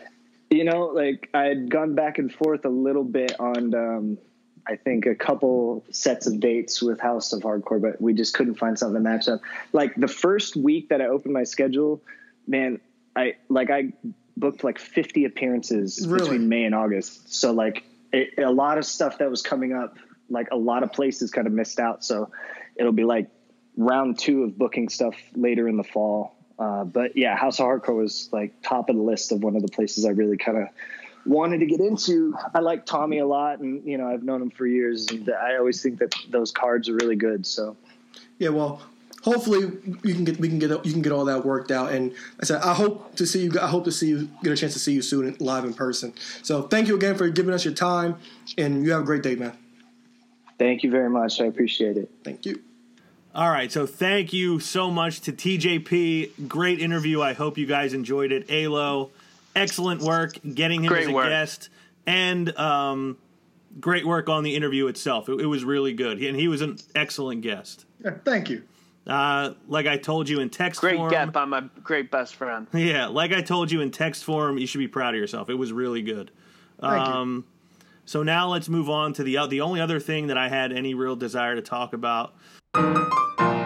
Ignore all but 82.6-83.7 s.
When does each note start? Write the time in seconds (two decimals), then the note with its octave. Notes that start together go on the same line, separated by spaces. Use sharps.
82.74 G1 F2 D#3 D#6
82.95 D#6
83.11 C6
83.17 D6
83.38 C2 A#2 F3 C6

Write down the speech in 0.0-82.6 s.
You know, like I'd gone back and forth a little bit on, um, I think, a couple sets of dates with House of Hardcore, but we just couldn't find something to match up. Like the first week that I opened my schedule, man, I like I booked like 50 appearances Really? between May and August. So like it, a lot of stuff that was coming up, like a lot of places kind of missed out. So it'll be like round two of booking stuff later in the fall. Uh, but yeah, House of Hardcore was like top of the list of one of the places I really kind of wanted to get into. I like Tommy a lot, and you know I've known him for years, and I always think that those cards are really good. So Yeah, well, hopefully you can get we can get you can get all that worked out. And I said I hope to see you. I hope to see you get a chance to see you soon live in person. So thank you again for giving us your time, and you have a great day, man. Thank you very much. I appreciate it. Thank you. All right, so thank you so much to TJP. Great interview. I hope you guys enjoyed it. Alo, excellent work getting him Great as a work. guest, and um, great work on the interview itself. It, it was really good, and he was an excellent guest. Yeah, thank you. Uh, like I told you in text Great form, get by my great best friend. Yeah, like I told you in text form, you should be proud of yourself. It was really good. Thank Um, so now let's move on to the the only other thing that I had any real desire to talk about